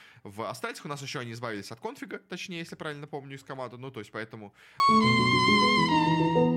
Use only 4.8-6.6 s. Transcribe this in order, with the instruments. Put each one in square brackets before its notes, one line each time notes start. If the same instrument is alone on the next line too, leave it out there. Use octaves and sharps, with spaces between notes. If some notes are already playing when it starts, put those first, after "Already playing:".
Already playing: [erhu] C#6
[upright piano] A3
[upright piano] B2 [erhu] C6
[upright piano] F#3
F#3
G#3
B3
E3
[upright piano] D#4 [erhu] A#5
[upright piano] E3
E3
B3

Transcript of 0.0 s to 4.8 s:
в Астралисах. У нас еще они избавились от конфига, точнее, если правильно помню, из команды, ну, то есть, поэтому,